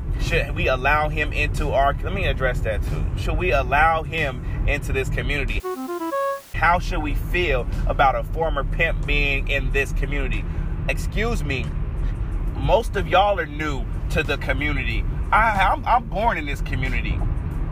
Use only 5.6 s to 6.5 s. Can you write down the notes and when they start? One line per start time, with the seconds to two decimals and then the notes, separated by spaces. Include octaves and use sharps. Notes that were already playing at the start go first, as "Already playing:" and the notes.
5.64 F#4
5.76 C4
5.88 F4
6.00 E4
6.12 C#5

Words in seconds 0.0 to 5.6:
should we allow him into our. Let me address that too. Should we allow him into this community?